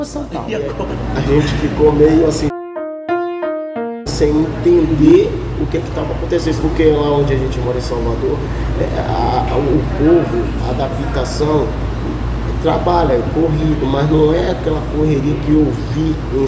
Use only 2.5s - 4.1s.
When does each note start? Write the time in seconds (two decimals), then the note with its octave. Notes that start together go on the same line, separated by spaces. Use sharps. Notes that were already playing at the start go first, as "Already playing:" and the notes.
Already playing: F4
2.76 D#4
3.09 F4
3.42 D#4
3.76 A#3